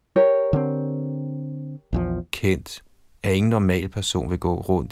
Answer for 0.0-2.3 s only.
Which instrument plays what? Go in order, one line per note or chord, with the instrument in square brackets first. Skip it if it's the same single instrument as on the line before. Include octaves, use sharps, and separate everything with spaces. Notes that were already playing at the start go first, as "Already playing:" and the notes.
[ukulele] G4 A#4 C#5
[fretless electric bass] D3 C4
A#1 E2 F3